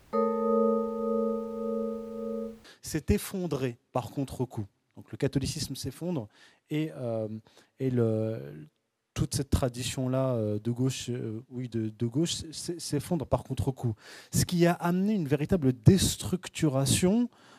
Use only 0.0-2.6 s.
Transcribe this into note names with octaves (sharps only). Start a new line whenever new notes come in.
A3 A4 A#4 C#5 D#6